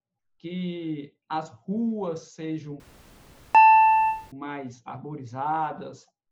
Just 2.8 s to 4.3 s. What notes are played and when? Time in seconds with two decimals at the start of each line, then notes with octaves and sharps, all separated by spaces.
3.55 A5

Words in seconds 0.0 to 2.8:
que as ruas sejam